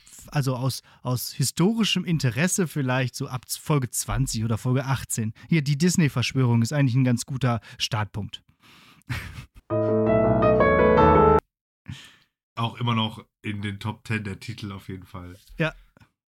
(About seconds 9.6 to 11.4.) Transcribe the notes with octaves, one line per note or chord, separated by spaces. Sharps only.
A2 D#5
A3
B1 E5
B1
A3 D#5
E1 C#5
A3 B4
D#2 A4
G#3 A4